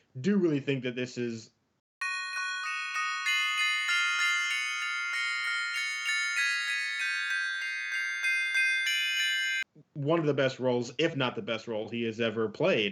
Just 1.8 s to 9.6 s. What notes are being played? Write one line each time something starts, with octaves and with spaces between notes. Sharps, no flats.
C#6 F#6 A#6 D#7
C#6 F#6 A#6 D#7
D#6 F#6 A#6 C#7 E7
D#6 F#6 A#6 C#7 E7
A6 C7 D#7 F#7
A6 C7 D#7 F#7
F6 A6 C7 F7
F6 A6 C7 F7
A6 C#7 F7
A6 C#7 F7
F6 A#6 C#7
F6 A#6 C#7
A6 C#7 F7
A6 C#7 F7
G#6 B6 D#7
G#6 B6 D#7
G6 B6 D#7
G6 B6 D#7
G6 C7 F7
G6 C7 F7
G6 C7 D#7
G6 C7 D#7
A6 D7 F#7
A6 D7 F#7